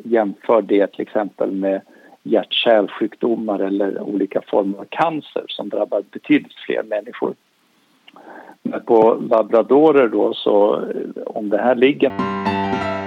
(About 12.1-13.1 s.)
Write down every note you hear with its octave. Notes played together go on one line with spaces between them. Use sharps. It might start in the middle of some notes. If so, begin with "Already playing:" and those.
Already playing: G2
G3 C6
G2 A5
G5
G3
E5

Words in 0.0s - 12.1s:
jämför det till exempel med hjärt-kärlsjukdomar eller olika former av cancer som drabbar betydligt fler människor. Men på labradorer då så eh, om det här ligger